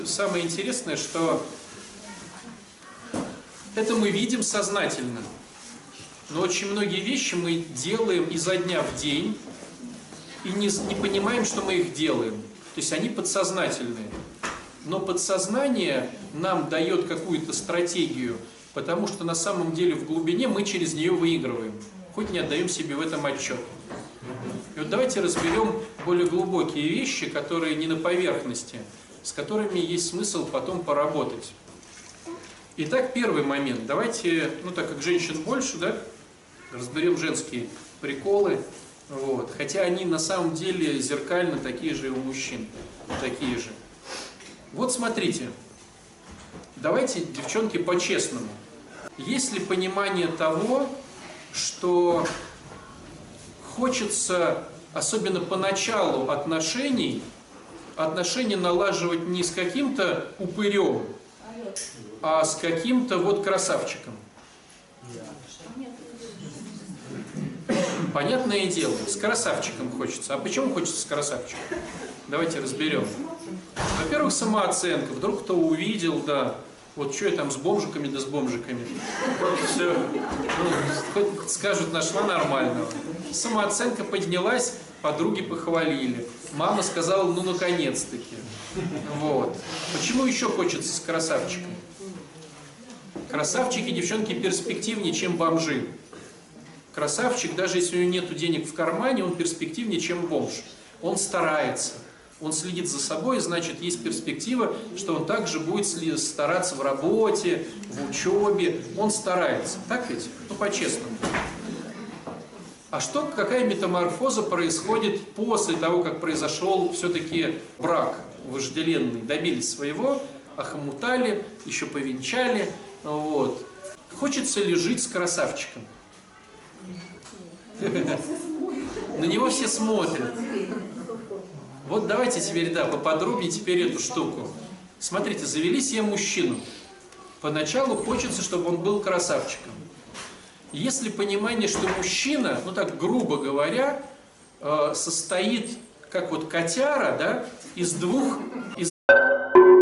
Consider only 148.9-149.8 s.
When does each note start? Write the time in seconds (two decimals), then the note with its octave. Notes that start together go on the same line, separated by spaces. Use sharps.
149.09 C#5
149.55 F#4